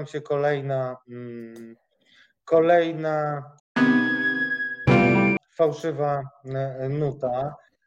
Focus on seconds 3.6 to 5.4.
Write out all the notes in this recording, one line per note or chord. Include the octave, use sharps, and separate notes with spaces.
C3 D#3 B3 G#6
C3 E3 G3 A3 B3 F4 D7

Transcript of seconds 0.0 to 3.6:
się kolejna mm, kolejna